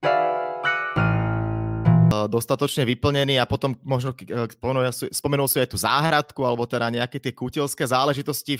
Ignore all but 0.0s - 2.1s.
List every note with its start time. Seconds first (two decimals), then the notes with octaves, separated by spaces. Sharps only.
0.03 F#4 G#4 B4 D5 E5 F5
0.63 D6 E6 F#6 A#6 C#7 D#7
0.96 A1 F6 D#7
1.85 A#2 E3